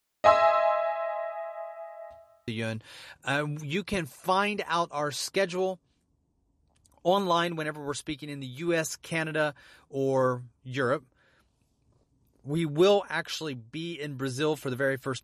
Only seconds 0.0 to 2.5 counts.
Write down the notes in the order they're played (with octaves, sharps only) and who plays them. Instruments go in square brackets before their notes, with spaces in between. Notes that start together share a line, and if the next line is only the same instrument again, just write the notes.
[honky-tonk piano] D#5 E5 G#5 C6 E6